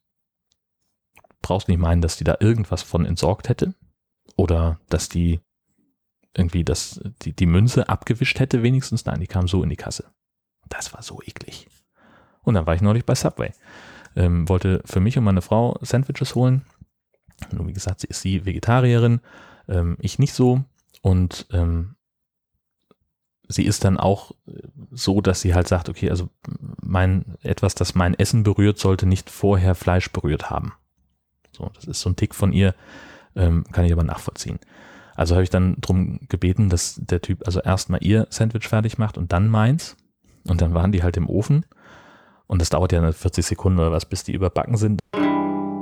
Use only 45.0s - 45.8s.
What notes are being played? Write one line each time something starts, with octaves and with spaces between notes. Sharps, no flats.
G2 E3 G3 G#3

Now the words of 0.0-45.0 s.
Brauchst nicht meinen, dass die da irgendwas von entsorgt hätte oder dass die irgendwie das, die, die Münze abgewischt hätte wenigstens. Nein, die kam so in die Kasse. Das war so eklig. Und dann war ich neulich bei Subway. Ähm, wollte für mich und meine Frau Sandwiches holen. Nur wie gesagt, sie ist sie Vegetarierin, ähm, ich nicht so. Und ähm, sie ist dann auch so, dass sie halt sagt, okay, also mein etwas, das mein Essen berührt, sollte nicht vorher Fleisch berührt haben. So, das ist so ein Tick von ihr, ähm, kann ich aber nachvollziehen. Also habe ich dann drum gebeten, dass der Typ also erstmal ihr Sandwich fertig macht und dann meins. Und dann waren die halt im Ofen. Und das dauert ja 40 Sekunden oder was, bis die überbacken sind.